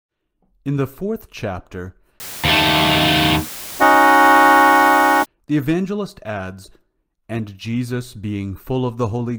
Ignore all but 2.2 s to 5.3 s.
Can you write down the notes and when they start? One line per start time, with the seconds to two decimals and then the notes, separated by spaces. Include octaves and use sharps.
2.45 D#2 A3
3.80 C#4 D#4 F#4 D#5 F#5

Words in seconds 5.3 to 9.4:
the evangelist adds and Jesus, being full of the Holy